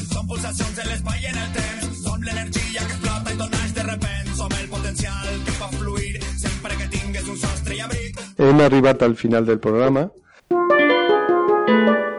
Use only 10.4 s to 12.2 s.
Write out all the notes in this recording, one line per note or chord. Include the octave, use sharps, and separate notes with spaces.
F4
D5
D4
F4 B4
G#4
F4
G#4
A3 B4
D5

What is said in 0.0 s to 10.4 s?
Som pulsacions en l'espai i en el temps. Som l'energia que explota i tot naix de repent. Som el potencial que fa fluir sempre que tingues un sostre i abric. Hem arribat al final del programa.